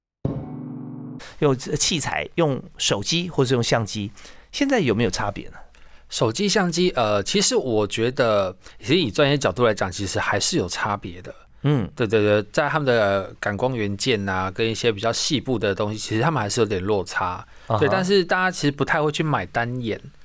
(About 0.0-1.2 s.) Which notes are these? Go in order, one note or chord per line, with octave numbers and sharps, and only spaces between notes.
B2 D3 E3 A3